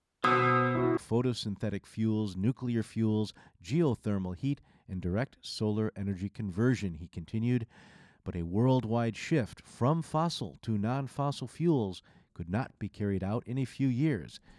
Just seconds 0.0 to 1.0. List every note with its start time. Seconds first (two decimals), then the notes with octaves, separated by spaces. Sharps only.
0.24 B2 C5 D#6 E6
0.75 E4 F#4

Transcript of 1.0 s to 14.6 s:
photosynthetic fuels, nuclear fuels, geothermal heat, and direct solar energy conversion, he continued. But a worldwide shift from fossil to non fossil fuels could not be carried out in a few years.